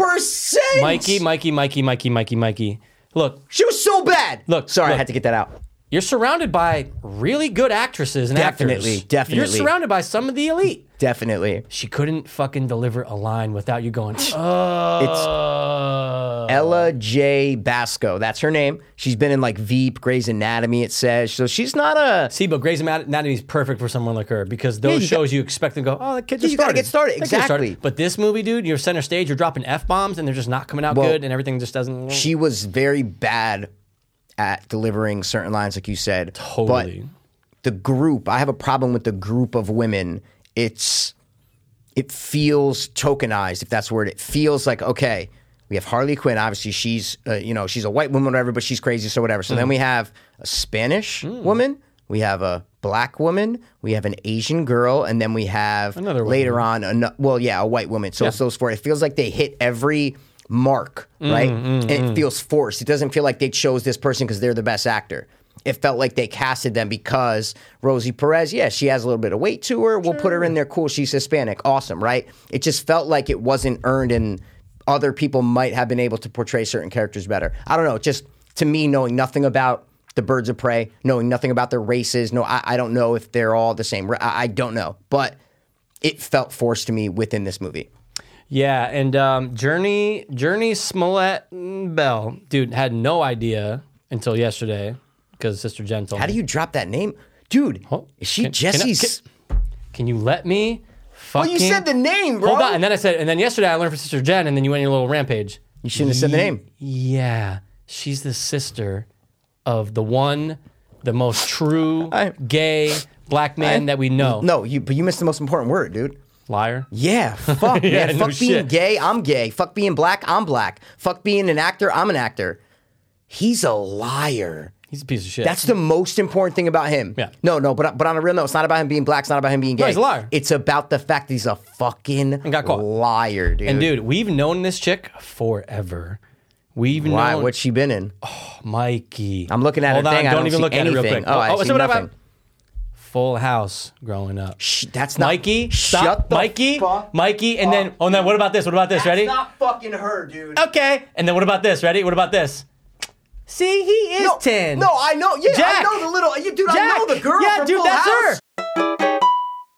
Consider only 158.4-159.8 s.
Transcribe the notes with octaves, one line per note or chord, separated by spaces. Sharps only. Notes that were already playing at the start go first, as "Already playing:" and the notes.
E5
E4 G#4 D5
D#4 G4 G#4 C#5
B5